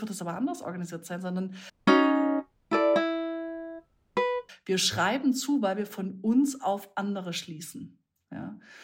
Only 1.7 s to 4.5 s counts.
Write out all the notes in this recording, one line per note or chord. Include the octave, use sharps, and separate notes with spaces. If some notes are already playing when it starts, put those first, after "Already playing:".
C#4 D#4 F#4
E4 A4 D5
E4
B4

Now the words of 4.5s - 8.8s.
wir schreiben zu, weil wir von uns auf andere schließen. Ja.